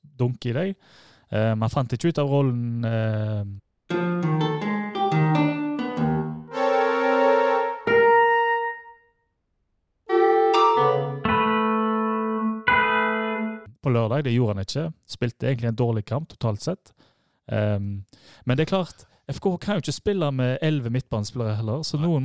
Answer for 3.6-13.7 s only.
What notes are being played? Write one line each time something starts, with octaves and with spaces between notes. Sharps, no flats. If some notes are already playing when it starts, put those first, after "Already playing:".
F3
D#3
A4
G#3
G4
D#3
D4
B3
D#2
C4 A4 A#4 C#5
A#4 A#5
F4 G4 A4
A4 A#5 D6 E6
C#3 B3
A3 B4
A3 G#4 B4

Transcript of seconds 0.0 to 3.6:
dunker i deg. Eh, man fant ikke ut av rollen eh,